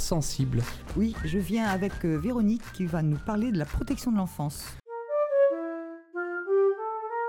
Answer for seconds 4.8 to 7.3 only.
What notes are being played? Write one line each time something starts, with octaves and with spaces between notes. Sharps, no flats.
A#4
D5
C#5
E4
F4
G4
A4
A4
A#4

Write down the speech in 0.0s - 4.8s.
sensible. Oui, je viens avec euh, Véronique qui va nous parler de la protection de l'enfance.